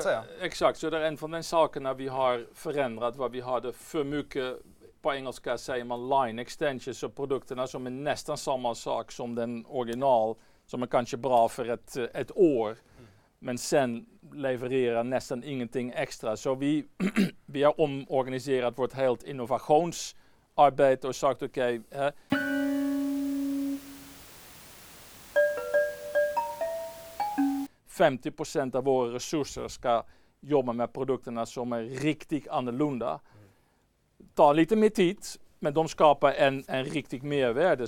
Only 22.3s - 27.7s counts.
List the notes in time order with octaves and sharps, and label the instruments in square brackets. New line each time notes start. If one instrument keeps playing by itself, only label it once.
[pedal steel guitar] C#4 D5 E6 F#6 G6
[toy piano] D5
B4
D5
D5
A#5
E5
G#5
C#4